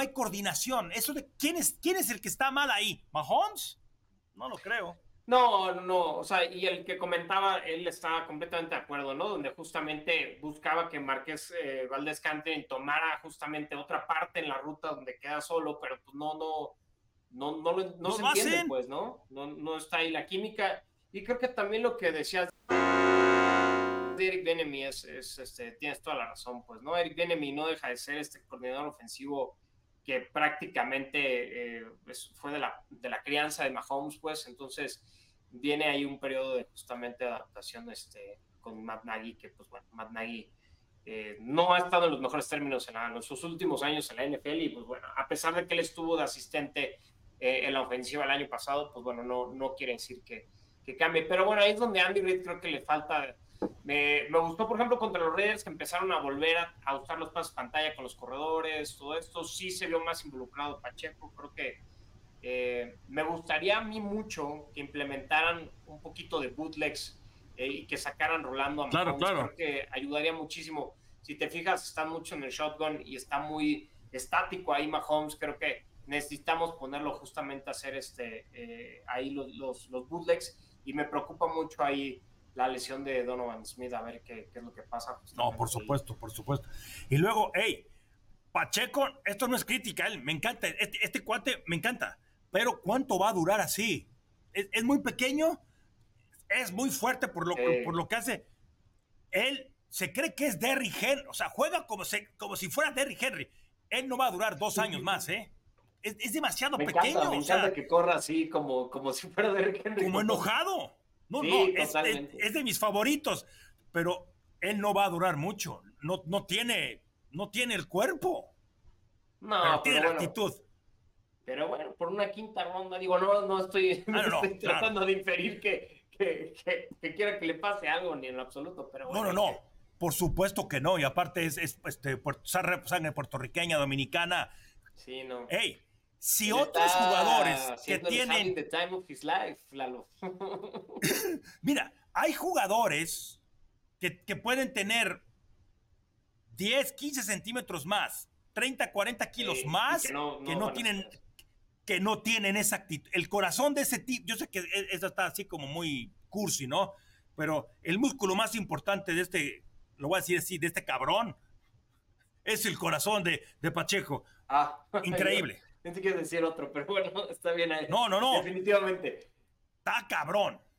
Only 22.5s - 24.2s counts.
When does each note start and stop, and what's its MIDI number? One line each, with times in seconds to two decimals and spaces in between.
22.70 24.15 42
22.70 24.15 59
22.70 24.15 65
22.70 24.15 66
22.70 24.15 72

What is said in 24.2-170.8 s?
de Eric Benemy es, es este, tienes toda la razón, pues, ¿no? Eric Benemy no deja de ser este coordinador ofensivo que prácticamente eh, fue de la, de la crianza de Mahomes, pues, entonces viene ahí un periodo de justamente adaptación este, con Matt Nagy, que pues bueno, Matt Nagy eh, no ha estado en los mejores términos en, sus últimos años en la NFL y pues bueno, a pesar de que él estuvo de asistente eh, en la ofensiva el año pasado, pues bueno, no, no quiere decir que, que cambie. Pero bueno, ahí es donde Andy Reid creo que le falta... Me, me, gustó, por ejemplo, contra los Raiders que empezaron a volver a, a usar los pasos pantalla con los corredores, todo esto. Sí se vio más involucrado Pacheco. Creo que eh, me gustaría a mí mucho que implementaran un poquito de bootlegs eh, y que sacaran rolando a Claro, claro. Creo que ayudaría muchísimo. Si te fijas, está mucho en el shotgun y está muy estático ahí Mahomes. Creo que necesitamos ponerlo justamente a hacer este, eh, ahí los, los, bootlegs. Y me preocupa mucho ahí la lesión de Donovan Smith, a ver qué, qué es lo que pasa. No, por supuesto, por supuesto. Y luego, hey, Pacheco, esto no es crítica, él me encanta, este, este cuate me encanta pero ¿cuánto va a durar así? Es, muy pequeño, es muy fuerte por lo, por lo que hace. Él se cree que es Derry Henry, o sea, juega como, como si fuera Derry Henry. Él no va a durar dos años más, ¿eh? Es, demasiado me pequeño. Encanta, me encanta que corra así como, como si fuera de Henry. Como enojado. No, no, es, es, de mis favoritos, pero él no va a durar mucho. No, no, tiene, no tiene el cuerpo. No, tiene la actitud. Pero bueno, por una quinta ronda, digo, no, no estoy, ah, tratando de inferir que, que, que, quiera que le pase algo, ni en lo absoluto. Pero bueno, no, no, no. Por supuesto que no. Y aparte es, es este, sangre puertorriqueña, dominicana. Sí, no. Ey, si otros jugadores que tienen. The time of his life, Mira, hay jugadores que, que, pueden tener 10, 15 centímetros más, 30, 40 kilos más, que no, tienen. Que no tienen esa actitud. El corazón de ese tipo, yo sé que e, eso está así como muy cursi, ¿no? Pero el músculo más importante de este, lo voy a decir así, de este cabrón, es el corazón de, de Pacheco. Ah, increíble. No te quiero decir otro, pero bueno, está bien ahí. No, no, no. Definitivamente. Está cabrón.